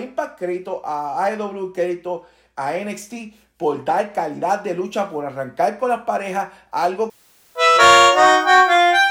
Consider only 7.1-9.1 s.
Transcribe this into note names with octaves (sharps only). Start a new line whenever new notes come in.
B4 E5
F4 A#4 C#5
D#4 F#4
F#4 G5
F4
G5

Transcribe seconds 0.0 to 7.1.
Impact, crédito a AEW, crédito a NXT por dar calidad de lucha, por arrancar con las parejas, algo